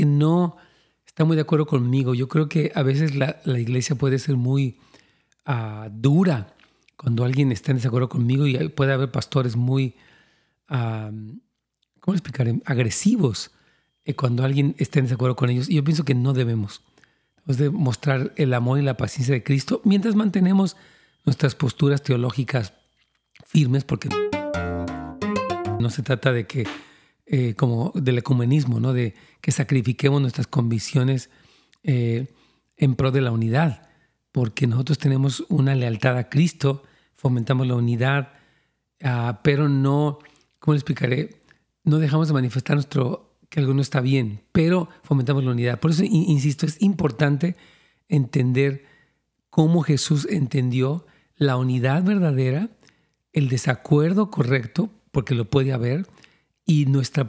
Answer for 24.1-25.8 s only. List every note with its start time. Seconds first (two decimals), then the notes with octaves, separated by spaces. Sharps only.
24.11 G#4
24.33 D4
24.54 F2
24.88 D#2
25.22 G#3
25.36 C5
25.50 F4
25.65 G#2